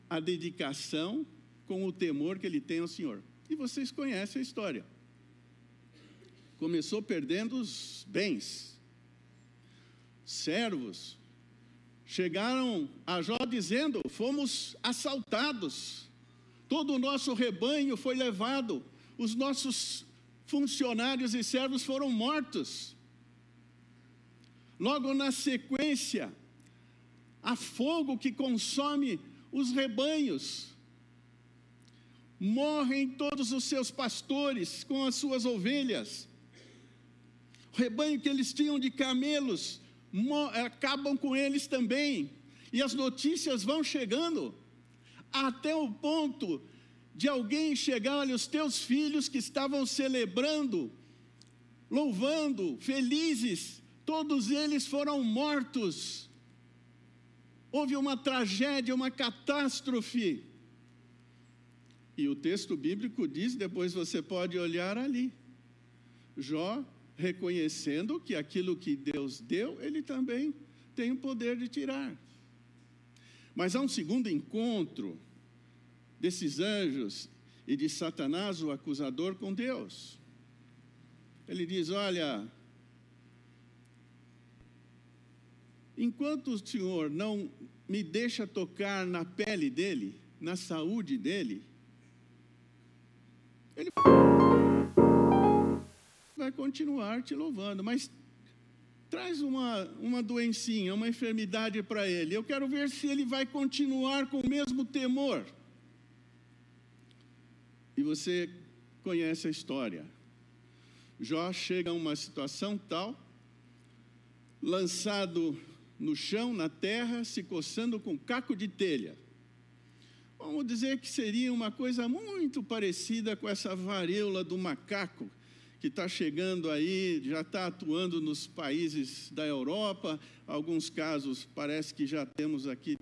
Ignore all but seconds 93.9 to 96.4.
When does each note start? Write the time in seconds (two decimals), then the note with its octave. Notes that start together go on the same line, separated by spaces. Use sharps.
93.97 C#6
94.05 F2 C#3 G3 A#3 C5 C6
94.40 C6
94.51 A#4 A#5
94.97 F2 C#3 G3 A#3
95.32 G5
95.43 G#4 G#5